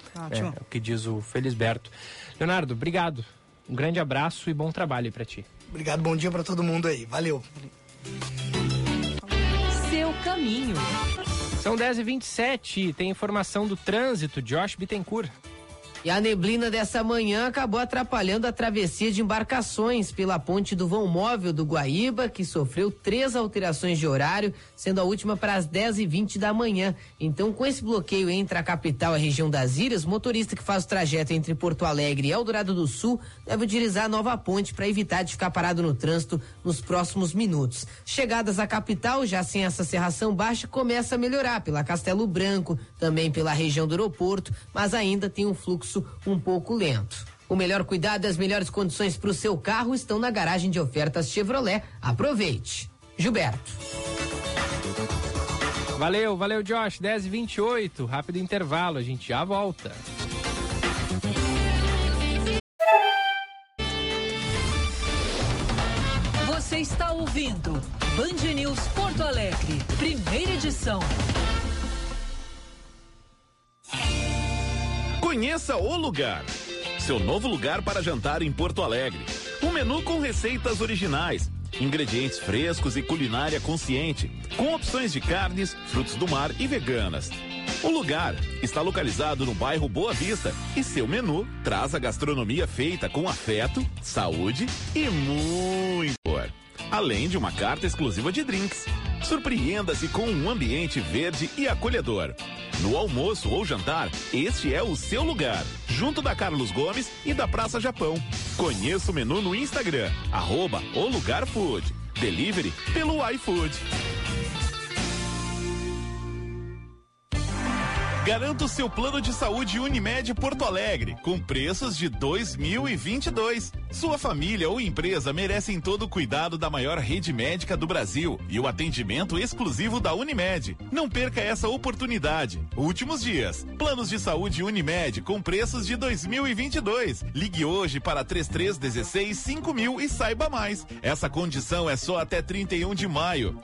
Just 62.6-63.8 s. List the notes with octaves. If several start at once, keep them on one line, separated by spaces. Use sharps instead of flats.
E5
A5
G#4
G5